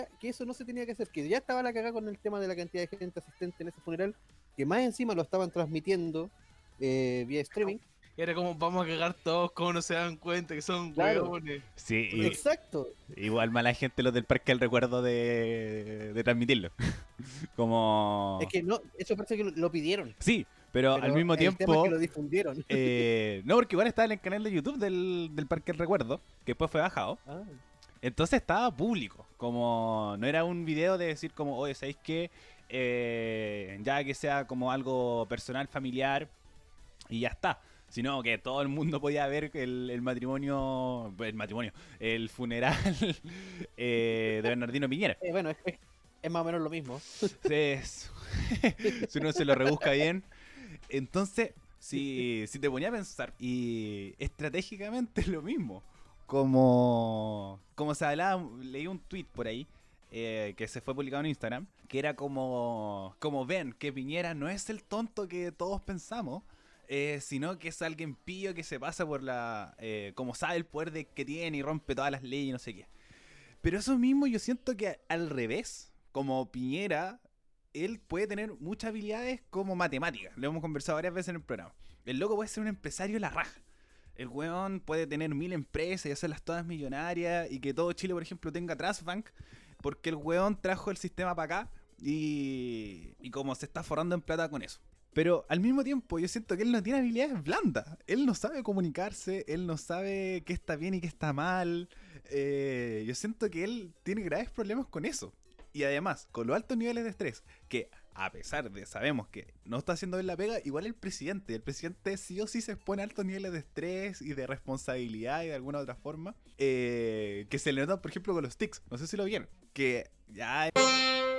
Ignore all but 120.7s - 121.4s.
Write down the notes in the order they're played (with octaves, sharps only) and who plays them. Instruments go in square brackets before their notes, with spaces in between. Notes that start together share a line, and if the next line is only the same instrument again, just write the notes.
[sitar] C4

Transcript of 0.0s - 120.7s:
que eso no se tenía que hacer, que ya estaba la cagada con el tema de la cantidad de gente asistente en ese funeral, que más encima lo estaban transmitiendo eh, vía streaming. Era como, vamos a cagar todos, como no se dan cuenta que son Claro. huevones. Sí, y- Exacto. igual mala gente los del parque del recuerdo de, de transmitirlo. Como... Es que no, eso parece que lo, lo pidieron. Sí, pero, pero al mismo el tema es tiempo... que lo difundieron. eh, no, porque igual estaba en el canal de YouTube del, del Parque del Recuerdo, que después fue bajado. Ah, Entonces estaba público. Como no era un video de decir como, oye, ¿sabéis qué? Eh, ya que sea como algo personal, familiar, y ya está. Sino que todo el mundo podía ver el, el matrimonio, el matrimonio, el funeral eh, de Bernardino Piñera. eh, bueno, es, es- más o menos lo mismo. Es- si uno se lo rebusca bien. Entonces, si, si te ponía a pensar, y estratégicamente es lo mismo. Como, como se hablaba, leí un tweet por ahí. eh, que se fue publicado en Instagram, que era como, como ven, que Piñera no es el tonto que todos pensamos, eh, sino que es alguien pío que se pasa por la, eh, como sabe el poder de, que tiene y rompe todas las leyes y no sé qué. Pero eso mismo yo siento que al revés, como Piñera, él puede tener muchas habilidades como matemáticas. Lo hemos conversado varias veces en el programa. El loco puede ser un empresario la raja. El weón puede tener mil empresas y hacerlas todas millonarias y que todo Chile, por ejemplo, tenga Trustbank porque el weón trajo el sistema para acá y, y como se está forrando en plata con eso. Pero al mismo tiempo yo siento que él no tiene habilidades blandas. Él no sabe comunicarse, él no sabe qué está bien y qué está mal. Eh, yo siento que él tiene graves problemas con eso. Y además, con los altos niveles de estrés, que a pesar de sabemos que no está haciendo bien la pega, igual el presidente, el presidente sí o sí se expone a altos niveles de estrés y de responsabilidad y de alguna otra forma, eh, que se le nota, por ejemplo, con los tics, no sé si lo vieron, que ya